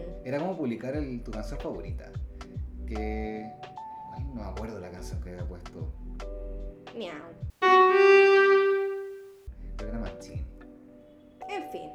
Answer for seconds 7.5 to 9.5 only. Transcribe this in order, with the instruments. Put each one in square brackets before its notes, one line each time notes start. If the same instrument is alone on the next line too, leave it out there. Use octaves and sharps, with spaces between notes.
[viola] F#4
G4